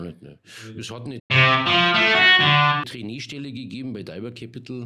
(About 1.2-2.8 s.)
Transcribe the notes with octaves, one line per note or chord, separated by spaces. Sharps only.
C3
F3
A3
F#4
D3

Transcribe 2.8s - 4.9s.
Trainee-Stelle gegeben bei Diver Capital.